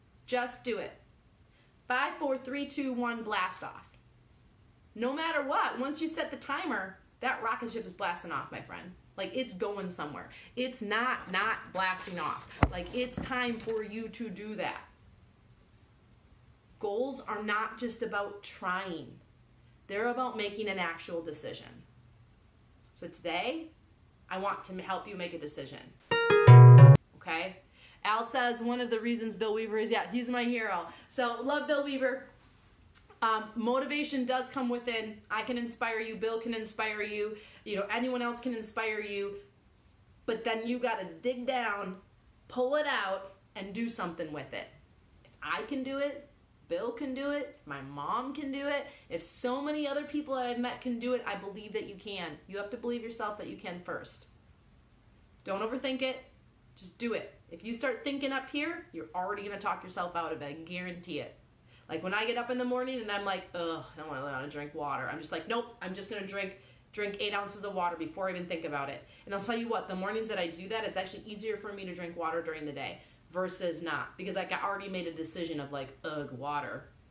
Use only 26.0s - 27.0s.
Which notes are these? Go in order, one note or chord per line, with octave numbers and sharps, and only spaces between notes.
A#4
G#4
B2
C#3